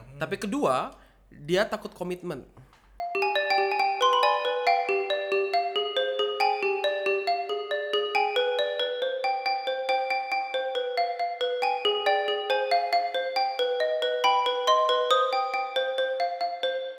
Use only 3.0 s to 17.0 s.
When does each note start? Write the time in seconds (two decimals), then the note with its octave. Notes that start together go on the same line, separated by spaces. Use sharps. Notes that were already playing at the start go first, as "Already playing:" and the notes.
Already playing: F5
3.15 G4
3.22 G#5
3.36 D5
3.50 G5
3.58 G4
3.71 G#5
3.80 G5
4.01 B4 C6
4.13 B5
4.23 D5 G#5
4.45 B4
4.67 F5 G5
4.89 G4
5.10 D5
5.32 G4
5.54 F5
5.76 G#4
5.97 C5
6.19 G#4
6.40 G5 G#5
6.63 G4
6.84 D5
7.06 G4
7.27 F5
7.49 G#4
7.71 D5
7.94 G#4
8.15 G5 G#5
8.36 B4
8.59 D5
8.80 B4
9.02 C5
9.24 G5
9.46 G5
9.67 C5
9.89 C5 G5
10.10 G5
10.32 G5
10.54 C5
10.75 B4
10.97 F5
11.19 F5
11.41 B4
11.62 G5 G#5
11.85 G#4
12.06 D5 G5
12.28 G#4
12.50 C5 G#5
12.71 F5
12.93 F5
13.14 C5
13.36 G5
13.59 B4
13.80 D#5
14.02 B4
14.24 G5 B5
14.46 B4
14.67 D#5 C6
14.89 B4
15.11 C5 D#6
15.33 G5
15.54 G5
15.76 C5
15.98 C5
16.20 F5
16.41 F5
16.63 C5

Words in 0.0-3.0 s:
Hmm. tapi kedua dia takut komitmen